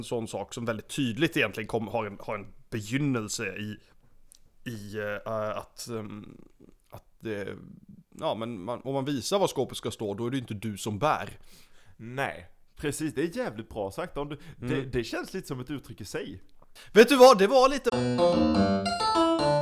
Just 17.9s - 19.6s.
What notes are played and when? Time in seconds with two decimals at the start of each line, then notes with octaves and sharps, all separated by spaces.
17.92 B2
18.18 F3
18.33 D#2
18.55 G2
18.86 F5
19.00 A4
19.15 E4
19.39 D3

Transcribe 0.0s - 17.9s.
sån sak som väldigt tydligt egentligen kom, har, en, har en begynnelse i, i eh, att, ehm, att det, ja men man, om man visar var skåpet ska stå, då är det inte du som bär. Nej, precis, det är jävligt bra sagt. Om du, det, det känns lite som ett uttryck i sig. Vet du vad, det var lite